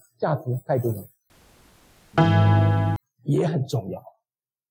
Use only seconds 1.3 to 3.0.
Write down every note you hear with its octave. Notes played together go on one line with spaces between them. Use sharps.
G#1 E3